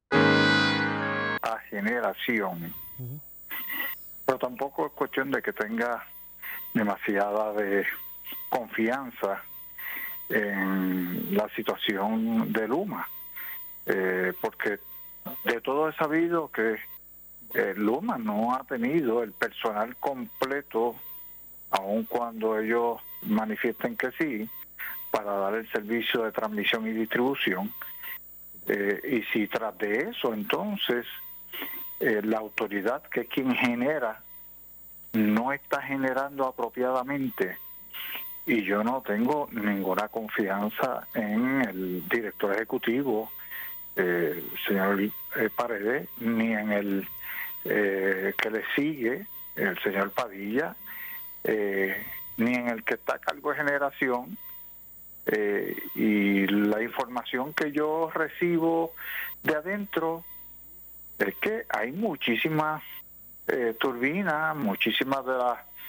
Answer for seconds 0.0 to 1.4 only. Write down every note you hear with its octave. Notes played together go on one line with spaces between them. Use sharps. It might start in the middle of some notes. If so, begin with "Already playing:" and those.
G#2 D#3 A#3 C#4 G#4 B4
C#5